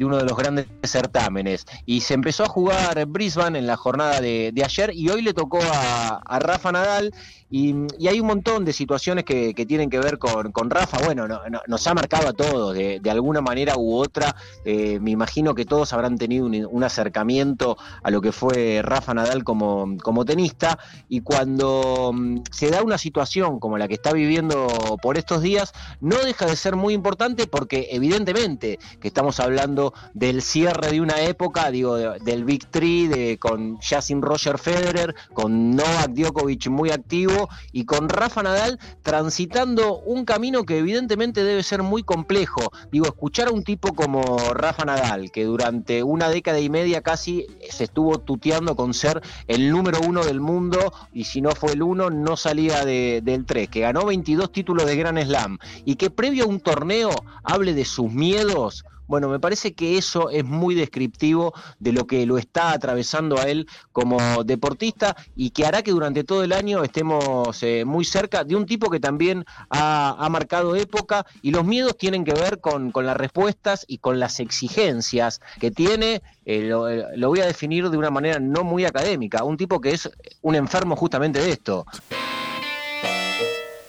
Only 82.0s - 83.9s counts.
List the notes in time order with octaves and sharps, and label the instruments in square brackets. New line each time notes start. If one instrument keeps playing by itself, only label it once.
[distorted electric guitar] D#2 E3 [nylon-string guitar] C4 B4 [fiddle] C5
[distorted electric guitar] D4
[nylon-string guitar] F#3 B4 F5 [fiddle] E5
[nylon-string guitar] A#4 D5 D#5